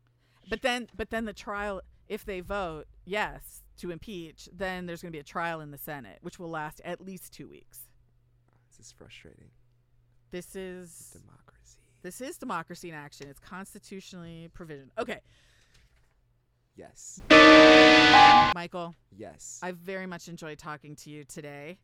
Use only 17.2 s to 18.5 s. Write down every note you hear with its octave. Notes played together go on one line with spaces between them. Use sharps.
B3 D4 D#4 A#4 C#5 D#5 D6
G5 G#5 C6 D6